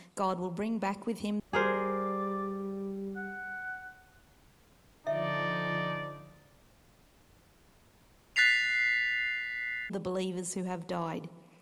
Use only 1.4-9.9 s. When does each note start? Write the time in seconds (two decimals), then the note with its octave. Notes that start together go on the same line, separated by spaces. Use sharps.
1.53 G3 G#4 A#4 C5 D5
3.16 F#5
5.07 D3 F3 D#4 D5 E5
8.36 F#6 A6 B6 C7 F7